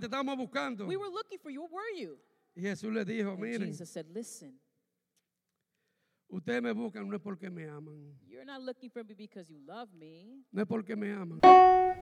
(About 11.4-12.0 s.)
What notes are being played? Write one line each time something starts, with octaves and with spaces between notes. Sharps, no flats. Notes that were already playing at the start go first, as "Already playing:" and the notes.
F#4